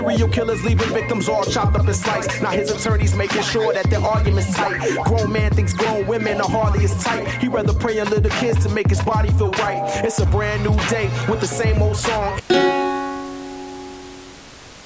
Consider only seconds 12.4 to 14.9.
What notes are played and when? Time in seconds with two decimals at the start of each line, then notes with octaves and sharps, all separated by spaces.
12.50 C#4 F#4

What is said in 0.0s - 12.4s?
Serial killers leaving victims all chopped up and sliced. Now his attorneys making sure that their argument's tight. Grown man thinks grown women are hardly as tight. He rather pray on little kids to make his body feel right. It's a brand new day with the same old song.